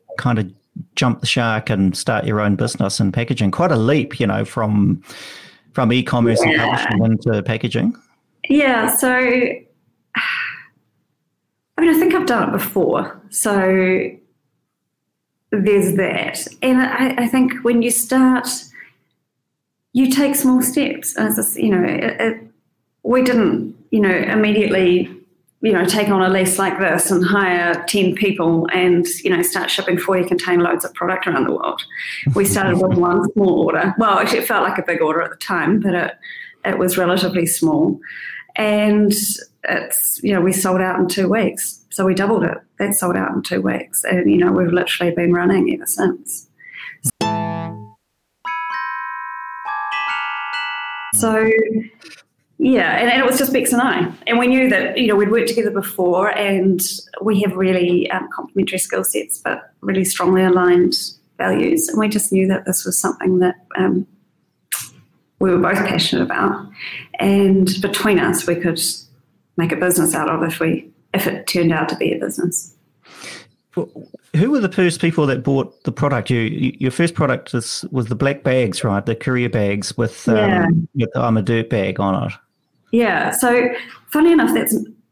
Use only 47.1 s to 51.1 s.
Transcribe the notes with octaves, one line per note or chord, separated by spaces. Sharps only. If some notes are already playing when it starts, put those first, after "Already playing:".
A2 E3 G#3 A5
B5 E6 G#6 C#7 D#7
C6 G6 A#6
G#5 A5 D6 G#6
D6 B6 D#7 E7 F#7 G7
A#5 F6 F#6 C#7 F7
A#5 F#6 B6 E7 F#7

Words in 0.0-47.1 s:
kind of jump the shark and start your own business in packaging? Quite a leap, you know, from from e-commerce yeah. and publishing into packaging. Yeah. So I mean, I think I've done it before. So there's that. And I, I think when you start, you take small steps. As you know, it, it, we didn't, you know, immediately, you know, take on a lease like this and hire 10 people and, you know, start shipping 40 container loads of product around the world. We started with one small order. Well, actually, it felt like a big order at the time, but it, it was relatively small. And it's you know we sold out in two weeks, so we doubled it. That sold out in two weeks, and you know we've literally been running ever since. Mm.